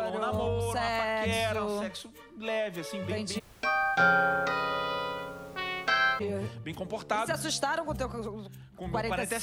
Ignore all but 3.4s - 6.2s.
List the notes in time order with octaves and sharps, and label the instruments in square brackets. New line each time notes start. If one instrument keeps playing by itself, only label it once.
[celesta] D#5 C#6 D#6 [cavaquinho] G5
[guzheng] F2 C#3 C#4 [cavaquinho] G5 [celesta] F6
[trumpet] B4 [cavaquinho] D#5
[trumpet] F#4
[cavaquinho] C5 E5 [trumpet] G5 [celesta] G#6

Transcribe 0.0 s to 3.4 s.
Rolou um namoro, uma paquera, um sexo. sexo leve, assim, bem, Entendi.